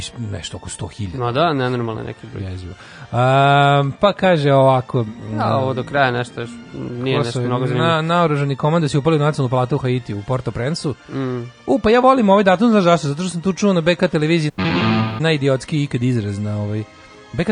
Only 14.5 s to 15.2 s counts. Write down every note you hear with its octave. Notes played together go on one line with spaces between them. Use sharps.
F#2
E3
F2
F3
A2